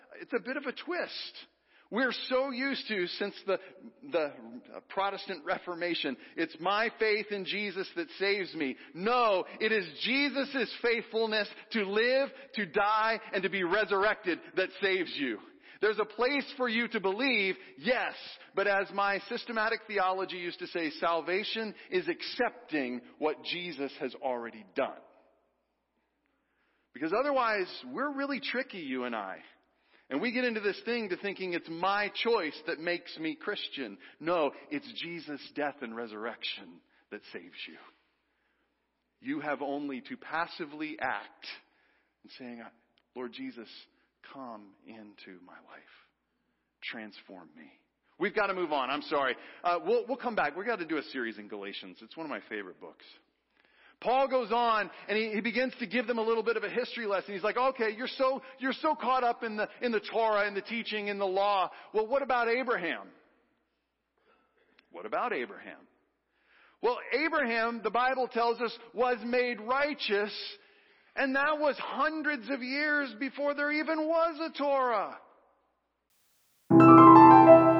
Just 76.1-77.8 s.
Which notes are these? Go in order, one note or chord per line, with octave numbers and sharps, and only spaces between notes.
C3 E3
E6
D6
C6
B5
A5
G5
E5